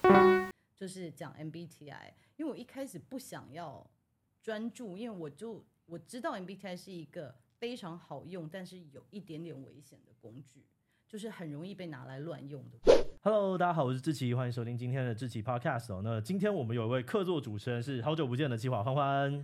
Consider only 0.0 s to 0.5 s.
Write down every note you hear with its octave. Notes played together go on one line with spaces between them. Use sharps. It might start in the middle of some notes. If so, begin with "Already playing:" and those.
F#4
G3
F#4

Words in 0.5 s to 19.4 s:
就是讲 MBTI。因为我一开始不想要 专注，因为我就我知道 MBTI 是一个非常好用，但是有一点点危险的工具。就是很容易被拿来乱用的。Hello，大家好，我是志奇，欢迎收听今天的志奇 Podcast 哦。那今天我们有一位客座主持人，是好久不见的企划欢欢。